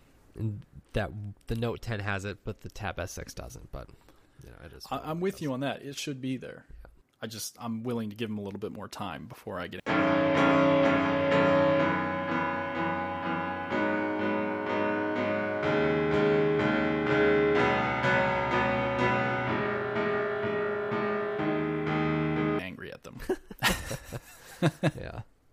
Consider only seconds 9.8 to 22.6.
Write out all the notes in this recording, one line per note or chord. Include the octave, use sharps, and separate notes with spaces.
G#1 F#2 D#3 A3 C#4
G#1 F#2 D#3 A3 C#4
G#1 F#2 D#3 A3 C#4
G#1 F#2 D#3 A3 C#4
F#2 E3 B3
F#2 E3 B3
F#2 E3 B3
F#2 E3 B3
G#2 F#3 B3 D#4
G#2 F#3 B3 D#4
G#2 F#3 B3 D#4
G#2 F#3 B3 D#4
D#2 C#3 G#3
D#2 C#3 G#3
D#2 C#3 G#3
D#2 C#3 G#3
C#2 B2 F#3 B3
C#2 B2 F#3 B3
C#2 B2 F#3 B3
C#2 B2 F#3 B3
A1 A2 G#3
A1 A2 G#3
A1 A2 G#3
A1 A2 G#3
D#2 D#3 G#3
D#2 D#3 G#3
D#3 G#3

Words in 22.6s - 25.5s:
angry at them. yeah.